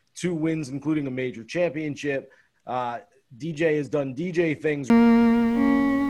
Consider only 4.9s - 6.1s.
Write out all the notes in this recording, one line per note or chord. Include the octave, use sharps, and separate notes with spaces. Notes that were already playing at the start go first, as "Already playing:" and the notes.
Already playing: A#3
C#4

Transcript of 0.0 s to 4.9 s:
two wins, including a major championship. Uh, DJ has done DJ things.